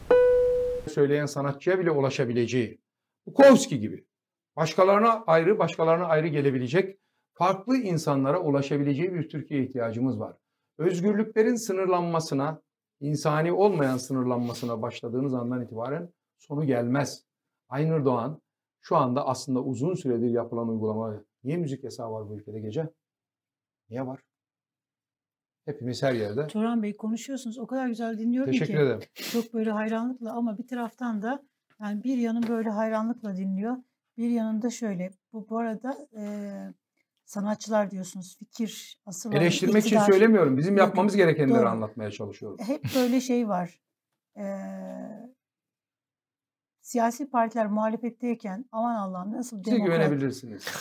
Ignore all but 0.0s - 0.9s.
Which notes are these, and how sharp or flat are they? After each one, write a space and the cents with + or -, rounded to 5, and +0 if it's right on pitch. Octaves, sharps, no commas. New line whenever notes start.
B4 +5